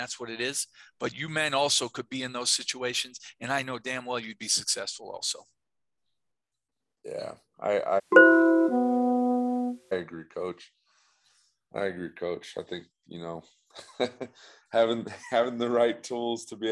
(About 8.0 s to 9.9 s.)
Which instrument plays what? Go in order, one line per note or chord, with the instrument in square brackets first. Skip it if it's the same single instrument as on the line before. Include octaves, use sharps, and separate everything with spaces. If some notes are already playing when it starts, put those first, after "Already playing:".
[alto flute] E4 [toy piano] F#4 C5
[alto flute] B3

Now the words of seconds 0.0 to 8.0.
that's what it is. But you men also could be in those situations, and I know damn well you'd be successful also. Yeah, I, I